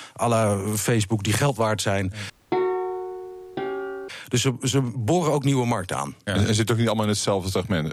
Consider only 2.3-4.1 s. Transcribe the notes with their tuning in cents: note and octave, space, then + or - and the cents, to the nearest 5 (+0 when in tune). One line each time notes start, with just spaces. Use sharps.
F#4 +0 A#4 -40
C#4 +0 G4 -15 F5 +30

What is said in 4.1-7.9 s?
Dus ze, ze boren ook nieuwe markten aan. Ja. En zit ook niet allemaal in hetzelfde segment.